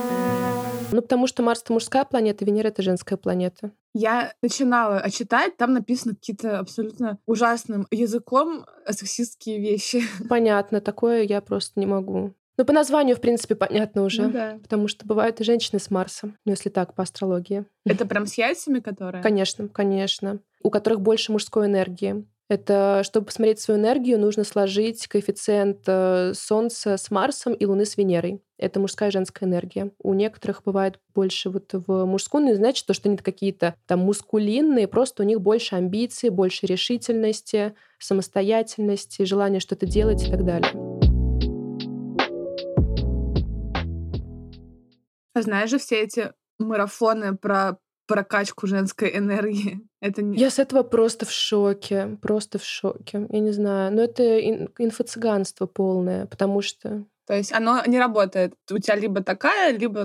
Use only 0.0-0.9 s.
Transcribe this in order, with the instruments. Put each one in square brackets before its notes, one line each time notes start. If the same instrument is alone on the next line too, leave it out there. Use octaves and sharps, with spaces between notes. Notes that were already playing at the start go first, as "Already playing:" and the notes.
Already playing: [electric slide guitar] A#3 [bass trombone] B3
[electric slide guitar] F#3
A#2
A#2
A#3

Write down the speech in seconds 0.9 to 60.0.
Ну, потому что Марс— это мужская планета, Венера— это женская планета. Я начинала читать, там написано какие-то абсолютно ужасным языком сексистские вещи. Понятно, такое я просто не могу. Ну, по названию, в принципе, понятно уже. Ну да. Потому что бывают и женщины с Марсом, ну, если так, по астрологии. Это прям с яйцами, которые? Конечно, конечно. У которых больше мужской энергии. Это, чтобы посмотреть свою энергию, нужно сложить коэффициент э, Солнца с Марсом и Луны с Венерой. Это мужская и женская энергия. У некоторых бывает больше вот в мужскую, но значит, то, что они какие-то там мускулинные, просто у них больше амбиций, больше решительности, самостоятельности, желания что-то делать и так далее. Знаешь же все эти марафоны про прокачку женской энергии. Это не... Я с этого просто в шоке, просто в шоке. Я не знаю, но это инфо-цыганство полное, потому что... То есть оно не работает. У тебя либо такая, либо...